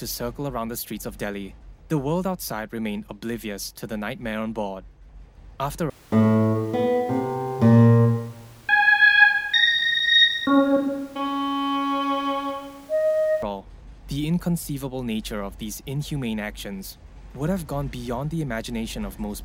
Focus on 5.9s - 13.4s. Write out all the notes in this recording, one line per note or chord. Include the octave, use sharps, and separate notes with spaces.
A2
B3
C3
A#2
G#5
A#6
C#4
C#4
D#5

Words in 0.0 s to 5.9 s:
to circle around the streets of Delhi, the world outside remained oblivious to the nightmare on board. After